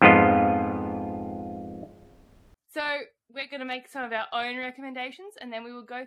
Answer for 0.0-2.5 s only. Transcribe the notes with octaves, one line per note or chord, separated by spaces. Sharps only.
F2 G#2 F3 B3 F4 D#5